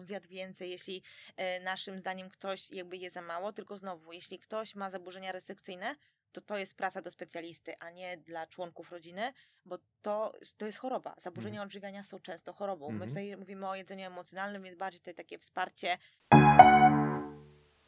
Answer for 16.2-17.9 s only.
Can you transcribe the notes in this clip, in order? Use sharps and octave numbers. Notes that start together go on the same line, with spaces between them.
D2 D3 G#5
F#5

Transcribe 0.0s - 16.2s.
zjadł więcej, jeśli e, naszym zdaniem ktoś jakby je za mało, tylko znowu, jeśli ktoś ma zaburzenia restrykcyjne, to to jest praca do specjalisty, a nie dla członków rodziny, bo to, to jest choroba. Zaburzenia odżywiania są często chorobą. My Mhm. tutaj mówimy o jedzeniu emocjonalnym, więc bardziej tutaj takie wsparcie